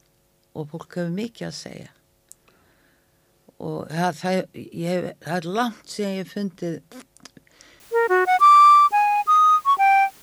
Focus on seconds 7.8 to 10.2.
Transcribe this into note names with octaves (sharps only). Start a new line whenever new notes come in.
A#4
F#4
F#5
D6
G#5
D#6
C#6
G5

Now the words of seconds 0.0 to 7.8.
Og fólk hefur mikið að segja. Og það, það, ég, það er langt síðan ég fundið